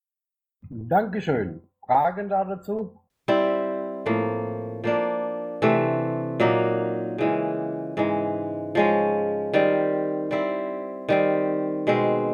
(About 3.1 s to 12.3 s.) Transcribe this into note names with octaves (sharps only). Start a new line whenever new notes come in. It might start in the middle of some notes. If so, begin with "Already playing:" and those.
G3 C4 E4
A2 F3 A#3
F3 A#3 D4
C3 E3 A3 C4
A#2 F#3 A#3 D#4
C#3 E3 G#3
G#2 E3 G#3
F3 G#3 C#4
D#3 G3 C4
G3 C4 E4
D#3 G3 C4
B2 G#3 C4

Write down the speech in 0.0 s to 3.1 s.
Dankeschön. Fragen da dazu?